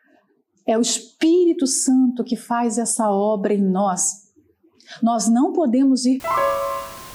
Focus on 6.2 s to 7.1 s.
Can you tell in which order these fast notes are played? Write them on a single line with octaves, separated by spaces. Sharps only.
E5 B5 C6 D6 C#5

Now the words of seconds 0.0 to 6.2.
É o Espírito Santo que faz essa obra em nós. Nós não podemos ir